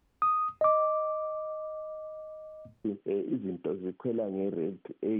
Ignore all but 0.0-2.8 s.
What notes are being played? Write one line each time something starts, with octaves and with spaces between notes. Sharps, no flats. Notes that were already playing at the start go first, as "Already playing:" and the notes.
D#6
D#5 D6